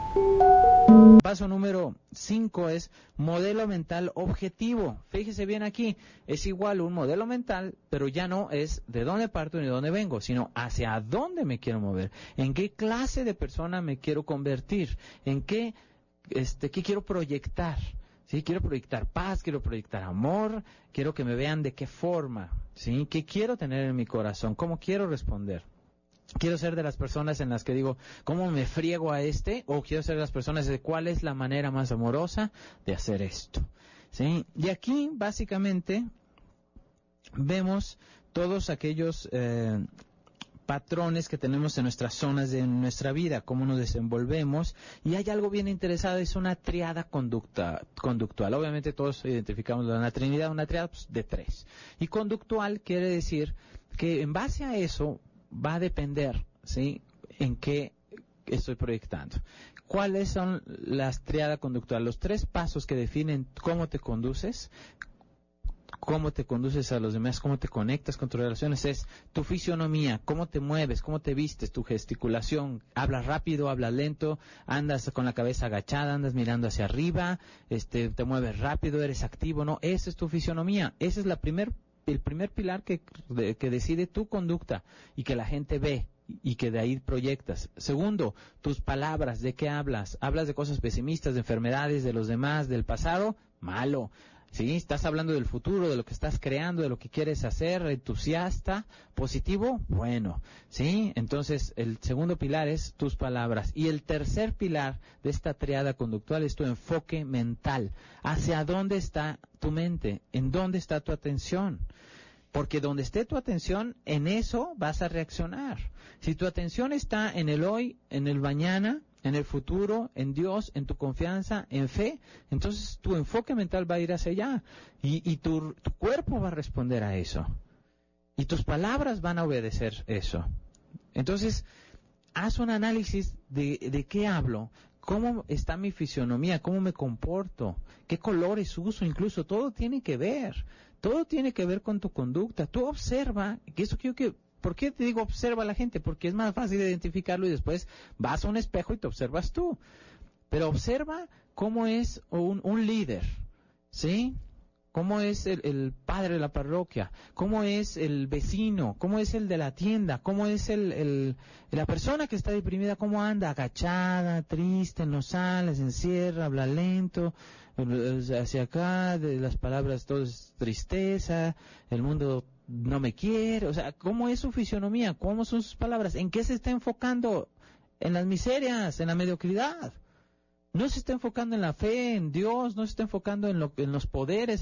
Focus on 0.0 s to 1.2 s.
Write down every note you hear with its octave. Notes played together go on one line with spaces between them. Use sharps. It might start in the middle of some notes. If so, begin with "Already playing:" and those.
Already playing: A5
G4
F#5
A#4
A3